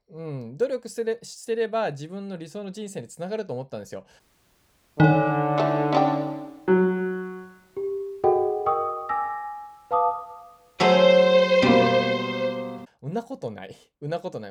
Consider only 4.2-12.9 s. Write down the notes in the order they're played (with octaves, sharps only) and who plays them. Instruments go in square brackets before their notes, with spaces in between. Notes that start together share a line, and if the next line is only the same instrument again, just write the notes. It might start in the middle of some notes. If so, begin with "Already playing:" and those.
[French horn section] D3 [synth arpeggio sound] D#3 [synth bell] D#4 C#5
[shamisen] E3 A3
C#4 D4 G5
[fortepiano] F#3
[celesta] G4
F#4 G#4 A4 D#5 F#5 G5
A#4 D#5 G5 C#6 D#6 E6
G#5 D6 E6 A#6
B4 F5 A5 D6 D#6
[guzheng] F#3 A3 G#4 [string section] C5
[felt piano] B2 A#3 [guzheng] G3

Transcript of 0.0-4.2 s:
うん。努力してれしてれば自分の理想の人生につながると思ったんですよ。